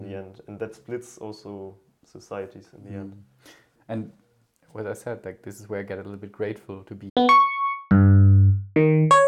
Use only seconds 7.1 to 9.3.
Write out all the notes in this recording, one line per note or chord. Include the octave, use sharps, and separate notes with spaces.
B3
C#6
G2
D#3
C#5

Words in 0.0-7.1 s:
mm. the end, and that splits also societies in the mm. end. And what I said, like this is where I get a little bit grateful to be